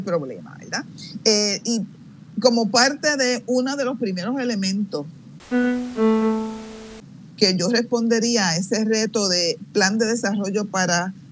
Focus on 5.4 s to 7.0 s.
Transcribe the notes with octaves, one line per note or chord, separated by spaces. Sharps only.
B3
A3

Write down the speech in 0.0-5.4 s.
problema, ¿verdad? Eh, y como parte de uno de los primeros elementos